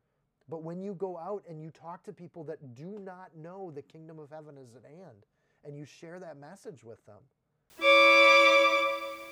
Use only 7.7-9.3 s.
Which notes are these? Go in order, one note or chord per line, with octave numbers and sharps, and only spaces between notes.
E4 C#5 D6